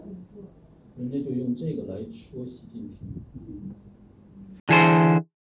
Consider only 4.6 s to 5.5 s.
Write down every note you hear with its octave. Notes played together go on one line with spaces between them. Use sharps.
D3 E3 G#4 A4 C5